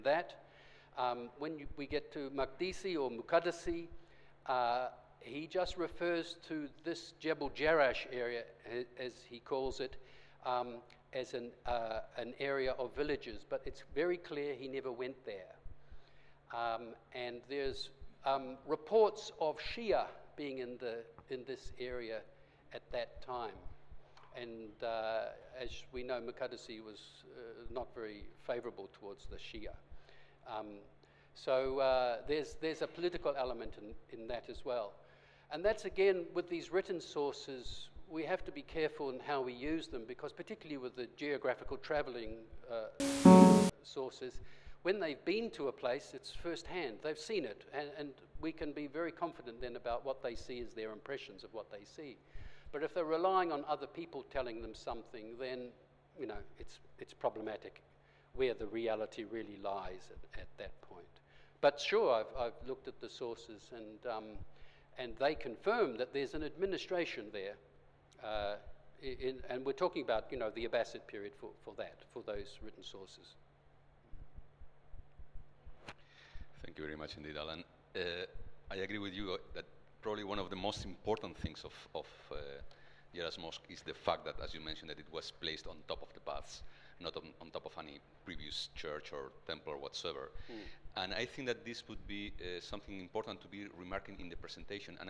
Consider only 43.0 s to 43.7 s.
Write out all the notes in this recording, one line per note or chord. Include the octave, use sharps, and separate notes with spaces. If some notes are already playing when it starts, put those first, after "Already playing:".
Already playing: C#4
F#3 A3
G#3
A3
G#3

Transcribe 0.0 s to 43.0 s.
that. Um, when you, we get to Maqdisi or Muqaddasi, uh, he just refers to this Jebel Jerash area, as he calls it, um, as an, uh, an area of villages, but it's very clear he never went there. Um, and there's um, reports of Shia being in, the, in this area at that time. And uh, as we know, Muqaddasi was uh, not very favorable towards the Shia. Um, so uh, there's, there's a political element in, in that as well. And that's again with these written sources, we have to be careful in how we use them because, particularly with the geographical traveling uh,